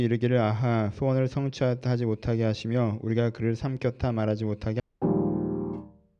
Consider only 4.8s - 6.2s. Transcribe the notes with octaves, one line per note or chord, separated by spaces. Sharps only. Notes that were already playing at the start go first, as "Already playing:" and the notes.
D#2 A#2 D#3 F3 G3 G#3